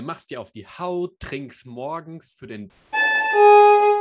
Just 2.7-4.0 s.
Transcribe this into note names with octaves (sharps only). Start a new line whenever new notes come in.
A5
G#4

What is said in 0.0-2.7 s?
Machst dir auf die Haut, trinkst morgens für den